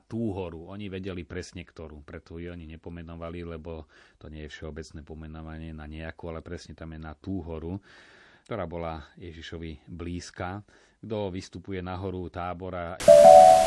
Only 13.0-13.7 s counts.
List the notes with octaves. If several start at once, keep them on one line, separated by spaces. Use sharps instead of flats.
D5 E5
E5 F#5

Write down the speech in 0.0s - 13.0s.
tú horu. Oni vedeli presne ktorú, preto ju oni nepomenovali, lebo to nie je všeobecné pomenovanie na nejakú, ale presne tam je na tú horu ktorá bola Ježišovi blízka. Kto vystupuje na horu tábora,